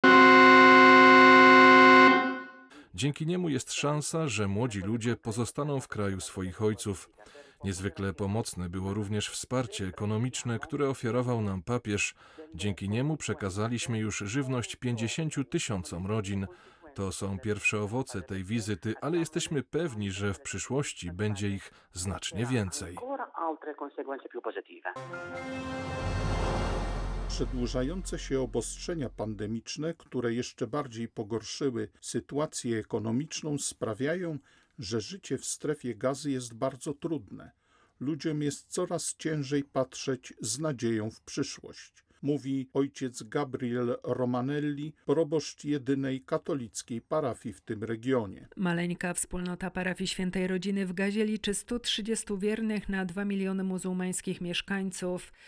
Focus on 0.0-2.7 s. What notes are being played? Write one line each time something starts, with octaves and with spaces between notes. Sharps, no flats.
C4 F#4